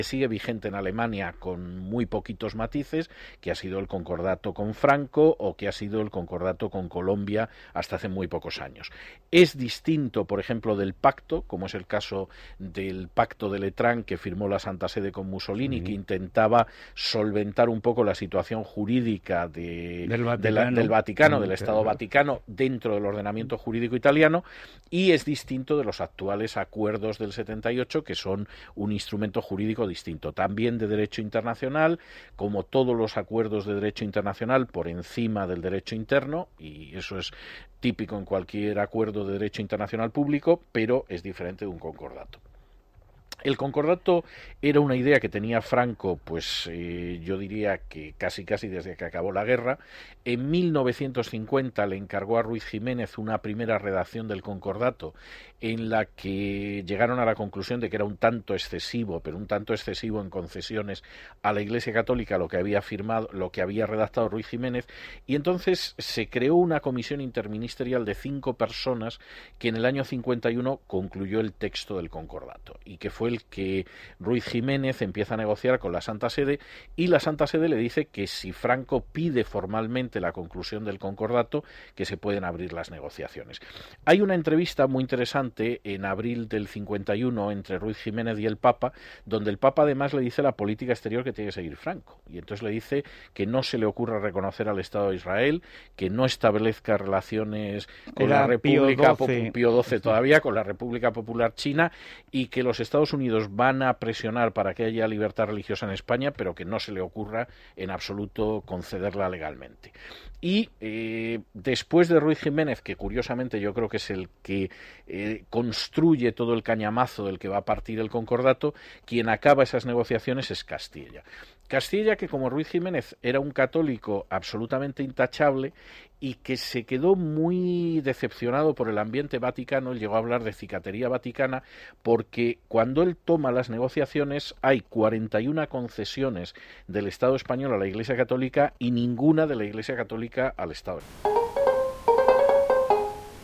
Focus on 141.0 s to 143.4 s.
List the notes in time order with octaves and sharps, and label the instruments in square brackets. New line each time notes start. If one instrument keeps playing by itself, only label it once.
[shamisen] G#4
A#4
C#5
C5
A#4
C5
C5
C#5
C#5
C5
G#4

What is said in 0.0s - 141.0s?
sigue vigente en Alemania con muy poquitos matices, que ha sido el concordato con Franco o que ha sido el concordato con Colombia hasta hace muy pocos años. Es distinto, por ejemplo, del pacto, como es el caso del pacto de Letrán que firmó la Santa Sede con Mussolini, que intentaba solventar un poco la situación jurídica del Vaticano, del, Estado Vaticano, dentro del ordenamiento jurídico italiano, y es distinto de los actuales acuerdos del 78, que son un instrumento jurídico distinto, también de derecho internacional, como todos los acuerdos de derecho internacional por encima del derecho interno, y eso es típico en cualquier acuerdo de derecho internacional público, pero es diferente de un concordato. El concordato era una idea que tenía Franco, pues eh, yo diría que casi casi desde que acabó la guerra. En 1950 le encargó a Ruiz Jiménez una primera redacción del concordato en la que llegaron a la conclusión de que era un tanto excesivo, pero un tanto excesivo en concesiones a la Iglesia Católica lo que había firmado, lo que había redactado Ruiz Jiménez, y entonces se creó una comisión interministerial de cinco personas que en el año 51 concluyó el texto del concordato y que fue el que Ruiz Jiménez empieza a negociar con la Santa Sede y la Santa Sede le dice que si Franco pide formalmente la conclusión del concordato, que se pueden abrir las negociaciones. Hay una entrevista muy interesante en abril del 51 entre Ruiz Jiménez y el Papa, donde el Papa además le dice la política exterior que tiene que seguir Franco. Y entonces le dice que no se le ocurra reconocer al Estado de Israel, que no establezca relaciones con la República Pío XII todavía, con la República Popular China, y que los Estados Unidos van a presionar para que haya libertad religiosa en España, pero que no se le ocurra en absoluto concederla legalmente. Y eh, después de Ruiz Jiménez, que curiosamente yo creo que es el que eh, construye todo el cañamazo del que va a partir el concordato, quien acaba esas negociaciones es Castilla. Castilla, que como Ruiz Jiménez era un católico absolutamente intachable y que se quedó muy decepcionado por el ambiente vaticano, él llegó a hablar de cicatería vaticana, porque cuando él toma las negociaciones hay 41 concesiones del Estado español a la Iglesia Católica y ninguna de la Iglesia Católica al Estado